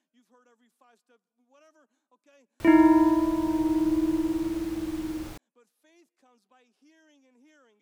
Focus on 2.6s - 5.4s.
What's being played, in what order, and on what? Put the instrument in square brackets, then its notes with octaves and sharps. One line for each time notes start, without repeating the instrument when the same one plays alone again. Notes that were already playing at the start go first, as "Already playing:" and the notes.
[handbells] D#4 E4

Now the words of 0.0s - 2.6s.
You've heard every five step, whatever, okay?